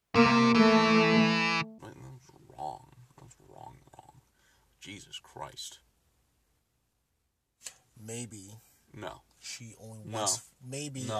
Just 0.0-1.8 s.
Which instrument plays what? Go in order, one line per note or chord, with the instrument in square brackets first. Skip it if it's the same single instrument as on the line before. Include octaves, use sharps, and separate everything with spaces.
[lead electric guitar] C3 [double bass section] A#3
[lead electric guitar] E3 [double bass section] A3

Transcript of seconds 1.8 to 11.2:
That was wrong. That was wrong. Wrong. Jesus Christ. Maybe No. she only No. wants maybe No.